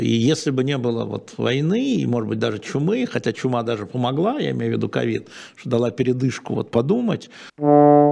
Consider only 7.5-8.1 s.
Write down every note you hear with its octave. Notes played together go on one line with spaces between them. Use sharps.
D3